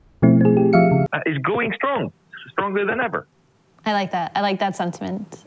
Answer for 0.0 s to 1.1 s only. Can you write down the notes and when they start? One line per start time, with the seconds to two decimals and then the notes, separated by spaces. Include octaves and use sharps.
0.22 B2 F3 A3 C4 E4
0.41 C4 G#4
0.57 G4
0.73 F3 E5 F5 C#7
0.92 C#3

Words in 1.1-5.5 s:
is going strong, stronger than ever. I like that. I like that sentiment.